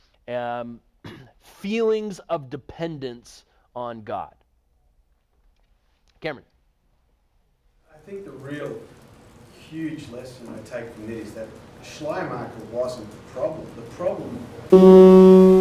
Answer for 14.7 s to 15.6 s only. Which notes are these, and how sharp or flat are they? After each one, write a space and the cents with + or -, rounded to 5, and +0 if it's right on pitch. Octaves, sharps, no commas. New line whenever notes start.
F#3 +20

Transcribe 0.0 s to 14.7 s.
um, feelings of dependence on God. Cameron. I think the real huge lesson I take from this is that Schleiermacher wasn't the problem. The problem